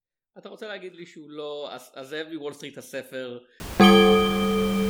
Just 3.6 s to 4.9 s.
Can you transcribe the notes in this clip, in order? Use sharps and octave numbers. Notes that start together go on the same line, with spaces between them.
G3 A4 D#6 D7 G7